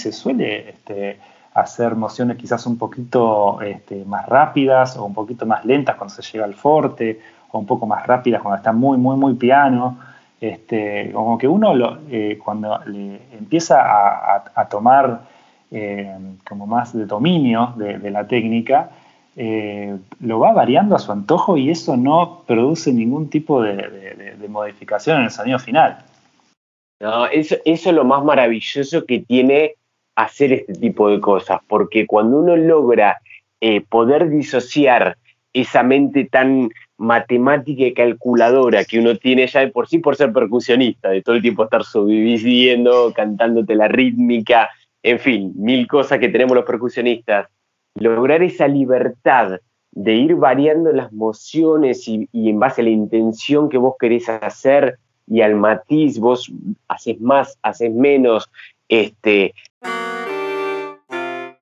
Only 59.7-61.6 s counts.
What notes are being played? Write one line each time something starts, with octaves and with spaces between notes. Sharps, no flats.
F#3 A#3 B3
D#3 D4 G4
C3 F4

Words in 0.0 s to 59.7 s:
se suele este, hacer mociones quizás un poquito este, más rápidas o un poquito más lentas cuando se llega al forte, o un poco más rápidas cuando está muy, muy, muy piano. Este, como que uno eh, cuando le empieza a, tomar eh, como más de dominio de, la técnica, eh, lo va variando a su antojo y eso no produce ningún tipo de, modificación en el sonido final. No, eso, eso es lo más maravilloso que tiene hacer este tipo de cosas, porque cuando uno logra poder disociar esa mente tan matemática y calculadora que uno tiene ya de por sí por ser percusionista, de todo el tiempo estar sobreviviendo, cantándote la rítmica, en fin, mil cosas que tenemos los percusionistas, lograr esa libertad de ir variando las mociones y, y en base a la intención que vos querés hacer y al matiz, vos haces más, haces menos, este,